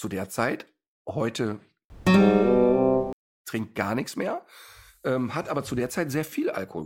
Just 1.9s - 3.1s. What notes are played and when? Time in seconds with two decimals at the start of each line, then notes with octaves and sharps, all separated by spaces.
2.06 F#3
2.14 G#2 G3
2.44 B2
2.74 C3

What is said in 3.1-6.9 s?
trinkt gar nichts mehr, ähm, hat aber zu der Zeit sehr viel Alkohol